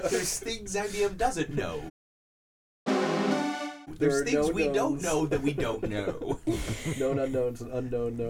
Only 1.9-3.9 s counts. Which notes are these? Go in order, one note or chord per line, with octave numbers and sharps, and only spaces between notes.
E3 G3 G#3 C4 F#4
D4 F#5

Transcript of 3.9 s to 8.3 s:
There's are things no we don't knowns. know that we don't know. known unknowns and unknown knowns.